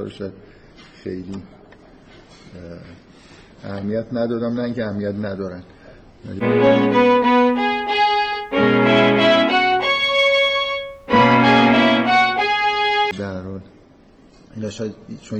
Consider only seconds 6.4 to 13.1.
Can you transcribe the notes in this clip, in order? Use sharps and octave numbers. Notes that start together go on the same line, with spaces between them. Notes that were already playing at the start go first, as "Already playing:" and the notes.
Already playing: A#2 G#3 B3
C#4 C#5
B3 B4
B3 B4
G#4
G#4
B2 G#3 C#4 A#4
E4 E5
E4 E5
F#4 F#5
C#5 C#6
B2 A#3 C#4 B4 B5
G#4 G#5
E4 E5
F#4 F#5
G#4 G#5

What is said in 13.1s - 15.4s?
به هر حال اینا شاید چون